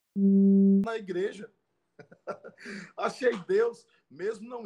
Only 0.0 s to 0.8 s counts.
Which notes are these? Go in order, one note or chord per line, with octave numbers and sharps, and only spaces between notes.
G3